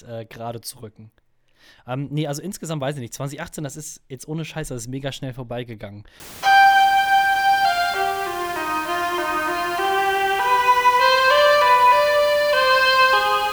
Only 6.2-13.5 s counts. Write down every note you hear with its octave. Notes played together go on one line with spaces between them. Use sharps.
G5
G5
G5
F5
G4
F4
D#4
F4
D#4
F4
G4
B4
C5
D5
B4
D5
C5
G#4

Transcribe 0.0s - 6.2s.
äh, gerade zu rücken. Ähm, nee, also insgesamt weiß ich nicht. 2018, das ist jetzt ohne Scheiß, das ist mega schnell vorbeigegangen.